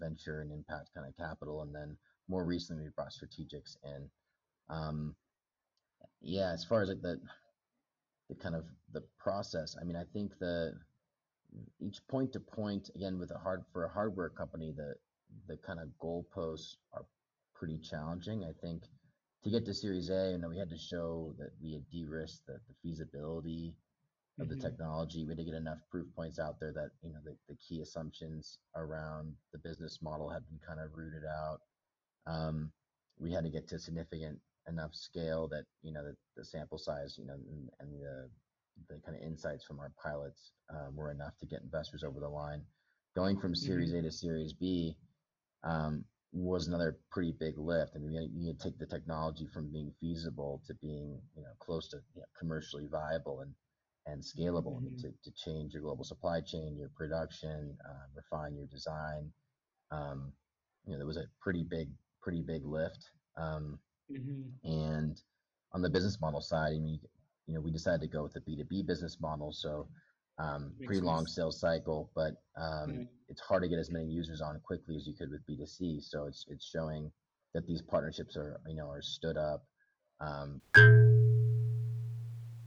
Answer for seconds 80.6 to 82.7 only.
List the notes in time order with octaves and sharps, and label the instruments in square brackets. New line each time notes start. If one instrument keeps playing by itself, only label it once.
[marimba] A#2 G6 G#6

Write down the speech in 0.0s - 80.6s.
venture and impact kind of capital. And then more recently we brought strategics in. Um, yeah, as far as like the the kind of the process, I mean, I think the each point to point again with a hard for a hardware company, the the kind of goalposts are pretty challenging. I think to get to Series A, you know, we had to show that we had de-risked the, the feasibility of mm-hmm. the technology. We had to get enough proof points out there that you know the, the key assumptions around the business model had been kind of rooted out. Um, we had to get to significant enough scale that you know the, the sample size, you know, and, and the the kind of insights from our pilots um, were enough to get investors over the line. Going from Series mm-hmm. A to Series B um, was another pretty big lift. I mean, you, you take the technology from being feasible to being, you know, close to you know, commercially viable and and scalable. Mm-hmm. I mean, mm-hmm. to, to change your global supply chain, your production, uh, refine your design. Um, you know, there was a pretty big pretty big lift. Um, mm-hmm. And on the business model side, I mean, you know, we decided to go with the B2B business model. So um, pretty sense. long sales cycle, but um, mm-hmm. it's hard to get as many users on quickly as you could with B2C. So it's it's showing that these partnerships are you know are stood up. Um,